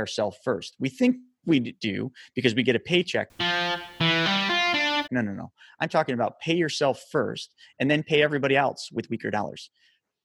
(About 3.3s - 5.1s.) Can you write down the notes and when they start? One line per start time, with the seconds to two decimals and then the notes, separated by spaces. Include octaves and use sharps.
3.40 F3
4.01 E3
4.26 G3
4.49 F4
4.74 D4